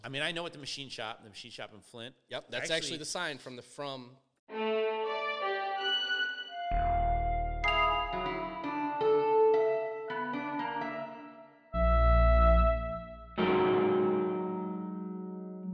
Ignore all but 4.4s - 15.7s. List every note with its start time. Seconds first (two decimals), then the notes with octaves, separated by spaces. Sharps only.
4.52 A3
5.06 D5
5.43 G4
5.79 F#6
6.48 F5
6.71 D#1
7.64 E4 G#4 C7 F7
8.13 F#3
8.26 E4
8.64 D4
9.01 A4
9.54 E5
10.10 B3
10.33 D4
10.59 A#3
10.81 E5
11.74 A#1 E5
13.38 F#3 G#3 D#4 F#4 A#4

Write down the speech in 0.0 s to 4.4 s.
I mean, I know what the machine shop, the machine shop in Flint. Yep. That's actually, the sign from the from